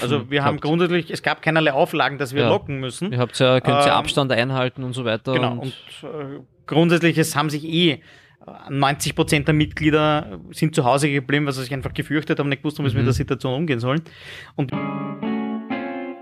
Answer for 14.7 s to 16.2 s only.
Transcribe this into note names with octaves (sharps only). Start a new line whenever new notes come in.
D3 G3 G#3 C#4 G#4
A3 C#4 F#4
C4 C#4 F4 C5 C#5